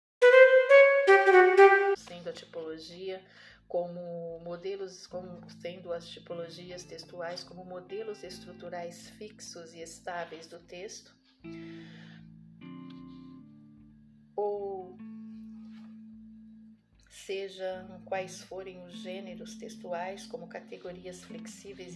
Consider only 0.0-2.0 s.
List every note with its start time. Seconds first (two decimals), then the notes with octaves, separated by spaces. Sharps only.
0.22 B4
0.32 C5
0.69 C#5
1.07 G4
1.26 G4
1.32 F#4
1.57 G4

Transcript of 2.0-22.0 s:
sendo a tipologia como modelos, como sendo as tipologias textuais como modelos estruturais fixos e estáveis do texto, ou sejam quais forem os gêneros textuais, como categorias flexíveis